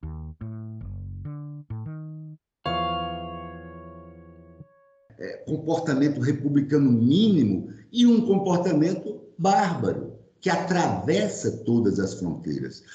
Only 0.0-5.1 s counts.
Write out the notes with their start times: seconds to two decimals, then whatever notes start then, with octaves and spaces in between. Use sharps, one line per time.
0.03 D#2
0.41 A2
0.81 F#1
1.25 D3
1.70 A2
1.86 D#3
2.66 E2 E3 F3 C#5 F5